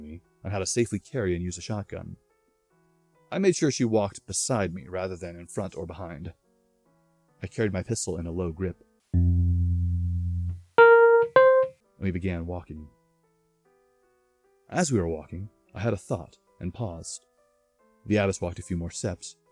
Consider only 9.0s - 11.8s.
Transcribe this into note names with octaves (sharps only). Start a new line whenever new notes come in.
F2
A#4
C5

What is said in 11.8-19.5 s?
and we began walking. As we were walking, I had a thought and paused. The abbess walked a few more steps,